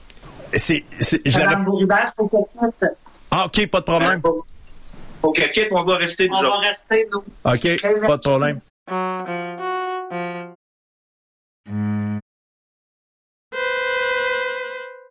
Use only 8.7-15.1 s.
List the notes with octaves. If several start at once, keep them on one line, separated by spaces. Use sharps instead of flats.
F#3
F3
F#4
F3
G#2
B4 C5